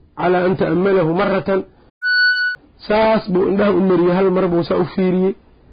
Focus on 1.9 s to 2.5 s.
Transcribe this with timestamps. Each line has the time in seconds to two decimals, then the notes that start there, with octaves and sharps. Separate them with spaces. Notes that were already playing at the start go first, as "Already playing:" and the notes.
2.02 F#6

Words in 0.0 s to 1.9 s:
calaa an ta'ammalahu maratan